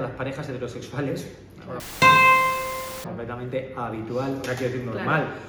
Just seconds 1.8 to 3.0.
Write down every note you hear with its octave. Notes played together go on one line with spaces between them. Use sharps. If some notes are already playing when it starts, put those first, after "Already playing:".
C5